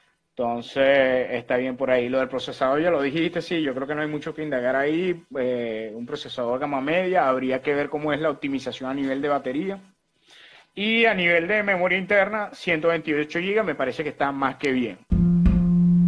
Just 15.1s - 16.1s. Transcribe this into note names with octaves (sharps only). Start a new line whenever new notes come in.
F3
F3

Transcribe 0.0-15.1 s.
Entonces, está bien por ahí. Lo del procesador, ya lo dijiste, sí, yo creo que no hay mucho que indagar ahí. Eh, un procesador gama media, habría que ver cómo es la optimización a nivel de batería. Y a nivel de memoria interna, 128 GB me parece que está más que bien,